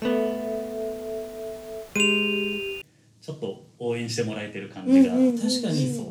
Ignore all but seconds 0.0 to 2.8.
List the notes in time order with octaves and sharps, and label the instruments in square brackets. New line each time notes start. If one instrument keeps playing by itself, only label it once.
[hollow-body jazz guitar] A3 B3 [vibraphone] A4 E5
[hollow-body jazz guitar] G#3 [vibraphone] G4 [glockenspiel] D#7 F7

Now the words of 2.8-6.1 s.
ちょっと応援してもらえてる感じが、うんうん確かにそう。